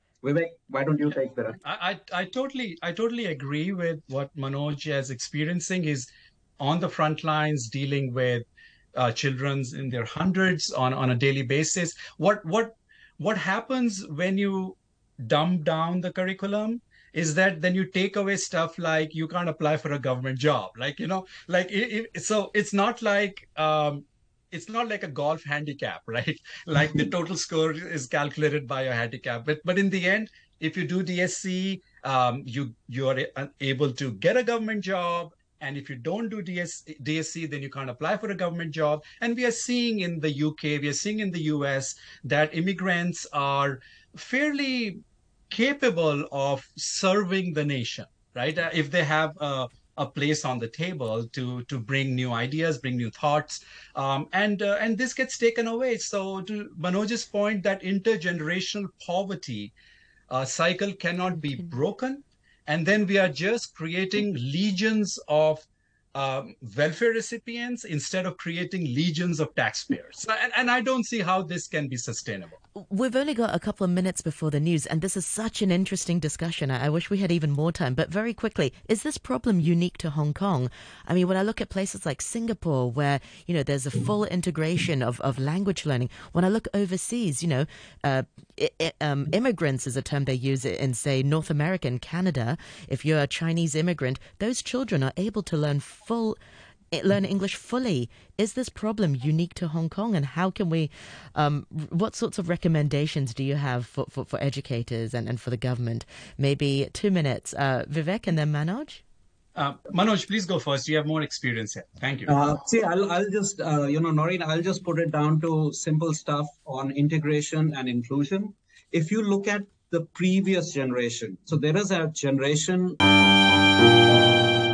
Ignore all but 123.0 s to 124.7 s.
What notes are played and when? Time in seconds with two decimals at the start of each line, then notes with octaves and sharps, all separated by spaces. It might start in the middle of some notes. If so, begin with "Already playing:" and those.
Already playing: G2 G5
123.20 G2
123.49 G2
123.79 A#2
124.08 B2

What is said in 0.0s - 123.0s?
Vivek, why don't you take that? I, I, I totally I totally agree with what Manoj is experiencing. He's on the front lines dealing with uh, children's in their hundreds on, on a daily basis. What what what happens when you dumb down the curriculum is that then you take away stuff like you can't apply for a government job like you know like it, it, so it's not like um, it's not like a golf handicap, right? Like the total score is calculated by your handicap. But but in the end, if you do DSC, um, you you are able to get a government job. And if you don't do DS, DSE, then you can't apply for a government job. And we are seeing in the UK, we are seeing in the US that immigrants are fairly capable of serving the nation, right? Uh, if they have a a place on the table to to bring new ideas, bring new thoughts, um, and uh, and this gets taken away. So to Manoj's point, that intergenerational poverty uh, cycle cannot be broken, and then we are just creating legions of um, welfare recipients instead of creating legions of taxpayers. And, and, I don't see how this can be sustainable. We've only got a couple of minutes before the news, and this is such an interesting discussion. I, I wish we had even more time. But very quickly, is this problem unique to Hong Kong? I mean, when I look at places like Singapore, where you know there's a full integration of, of language learning. When I look overseas, you know, uh, um, immigrants is a term they use in, say, North America and Canada. If you're a Chinese immigrant, those children are able to learn full learn English fully. Is this problem unique to Hong Kong, and how can we? Um, what sorts of recommendations do you have for, for, for educators and, and for the government? Maybe two minutes, uh, Vivek, and then Manoj. Uh, Manoj, please go first. You have more experience here. Thank you. Uh, see, I'll, I'll just, uh, you know, Noreen, I'll just put it down to simple stuff on integration and inclusion. If you look at the previous generation, so there is a generation